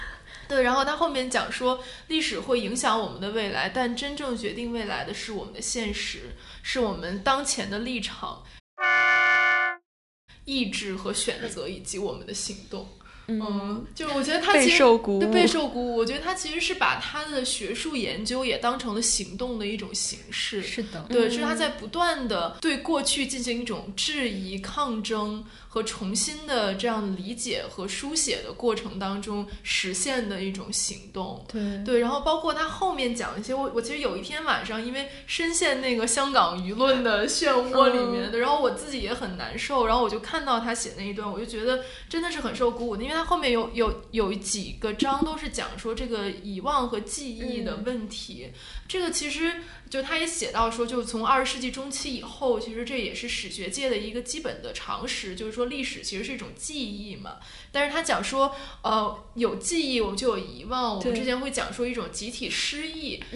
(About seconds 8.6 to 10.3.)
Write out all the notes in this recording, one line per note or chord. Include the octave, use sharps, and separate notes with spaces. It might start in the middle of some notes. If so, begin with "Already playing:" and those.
F4 D5 F#5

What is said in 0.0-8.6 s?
对，然后他后面讲说，历史会影响我们的未来，但真正决定未来的是我们的现实，是我们当前的立场、